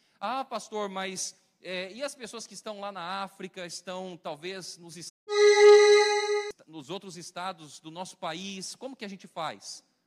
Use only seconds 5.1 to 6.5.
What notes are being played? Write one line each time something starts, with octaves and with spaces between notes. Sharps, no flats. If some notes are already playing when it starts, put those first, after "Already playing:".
G#4 B6 C7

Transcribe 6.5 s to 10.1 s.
nos outros estados do nosso país, como que a gente faz?